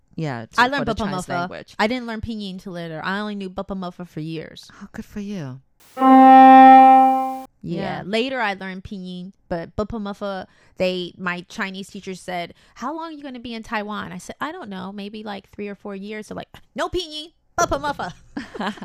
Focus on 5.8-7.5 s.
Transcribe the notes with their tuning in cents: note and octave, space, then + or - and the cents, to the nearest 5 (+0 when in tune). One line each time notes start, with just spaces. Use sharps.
C4 +10